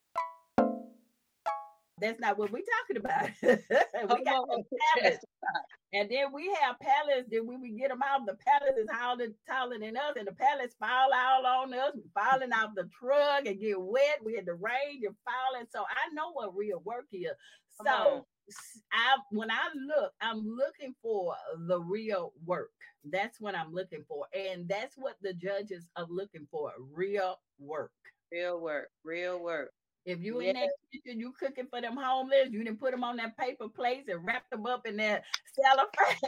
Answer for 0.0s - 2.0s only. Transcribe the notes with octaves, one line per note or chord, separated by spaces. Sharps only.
E5 B5 C#6
A3 B3 D4 C5 E5 F5
E5 G#5 C#6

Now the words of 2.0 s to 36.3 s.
That's not what we talking about. we got palace. And then we have palace. Then when we get them out, the palace is taller, taller than us, and the palace fall out on us. We falling off the truck and get wet. We had the rain, you're falling. So I know what real work is. So I when I look, I'm looking for the real work. That's what I'm looking for, and that's what the judges are looking for: real work. Real work. Real work. If you yeah. in that kitchen, you cooking for them homeless, you didn't put them on that paper plates and wrap them up in that cellophane.